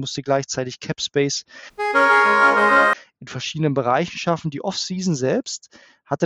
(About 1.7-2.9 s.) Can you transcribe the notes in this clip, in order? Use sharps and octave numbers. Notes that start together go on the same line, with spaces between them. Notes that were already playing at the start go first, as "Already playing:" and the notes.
G#4
C#4 A#4 C#5
G#4
G#3
C#4 F4
G#3 C5 D#5
C#4 F4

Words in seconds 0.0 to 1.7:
musste gleichzeitig Cap Space